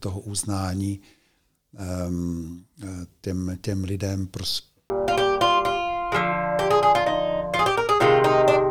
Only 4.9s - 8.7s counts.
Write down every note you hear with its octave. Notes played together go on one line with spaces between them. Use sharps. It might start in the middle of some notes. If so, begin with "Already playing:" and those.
Already playing: A#2 G3
F4
G4
F4
F4
D3 F3 G#3
G4
G#4
G#4
F4
D#4
F4
G#4
G4
A#4
G#4
C3 D#3 G#3 F4
D#4
D4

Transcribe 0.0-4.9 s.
toho uznání um, těm, těm lidem pros,